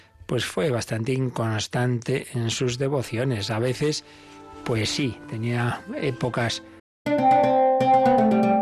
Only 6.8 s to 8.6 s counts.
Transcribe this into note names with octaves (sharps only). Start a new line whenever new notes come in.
D4
C4
D4
C4
C4
C4
B3
A3
G3
G3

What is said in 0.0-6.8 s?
pues fue bastante inconstante en sus devociones. A veces pues sí, tenía épocas